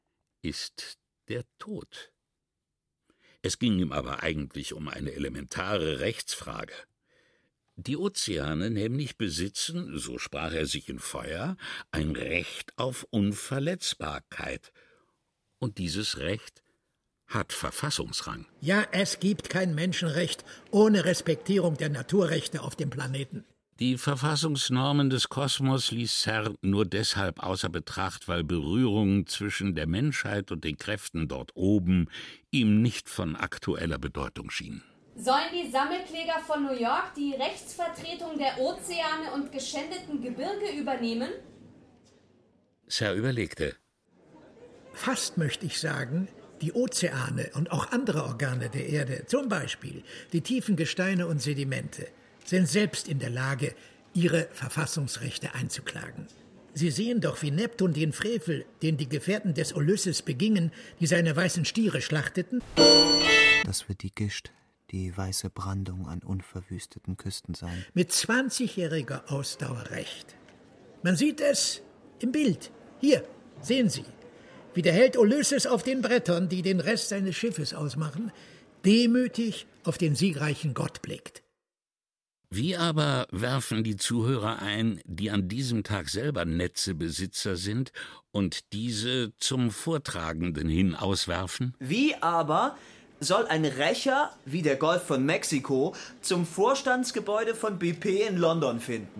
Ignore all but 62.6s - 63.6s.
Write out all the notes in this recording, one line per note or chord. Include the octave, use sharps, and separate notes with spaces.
E3 D4 A#4 F#6
A4 E5